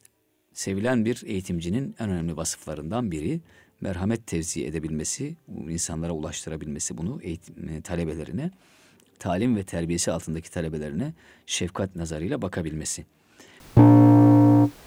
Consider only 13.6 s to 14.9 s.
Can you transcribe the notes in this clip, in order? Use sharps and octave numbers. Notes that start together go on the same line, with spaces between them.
A#2 D4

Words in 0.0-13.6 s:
Sevilen bir eğitimcinin en önemli vasıflarından biri merhamet tevzi edebilmesi, insanlara ulaştırabilmesi bunu eğitim, e, talebelerine, talim ve terbiyesi altındaki talebelerine şefkat nazarıyla bakabilmesi.